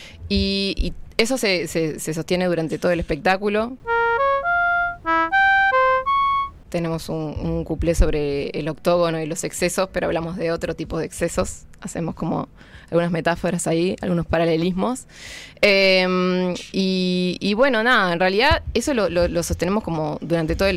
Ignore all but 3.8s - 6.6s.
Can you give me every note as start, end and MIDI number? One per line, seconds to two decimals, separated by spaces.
3.87 4.14 70
4.19 4.38 73
4.44 4.90 77
5.07 5.24 64
5.33 5.70 79
5.72 5.98 72
6.07 6.43 85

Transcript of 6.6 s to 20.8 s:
Tenemos un, un cuplé sobre el octógono y los excesos, pero hablamos de otro tipo de excesos. Hacemos como algunas metáforas ahí, algunos paralelismos. Eh, y, bueno, nada, en realidad eso lo, lo- lo sostenemos como durante todo el